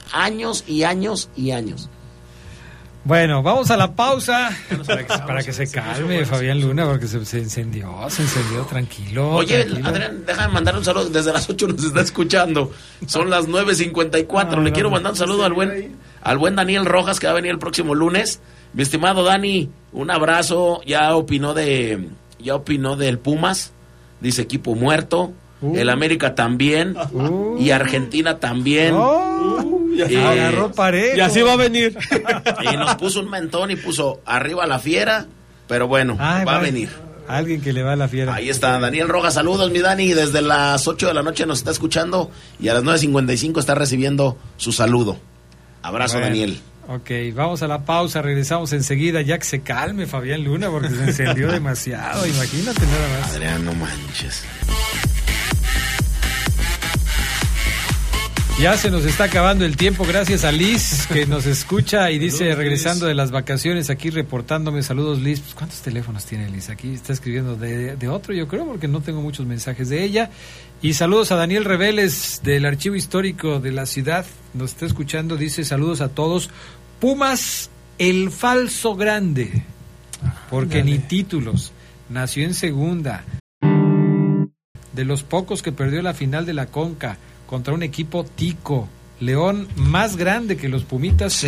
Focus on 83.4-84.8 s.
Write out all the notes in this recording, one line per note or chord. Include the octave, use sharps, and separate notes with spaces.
D3 D#3 G3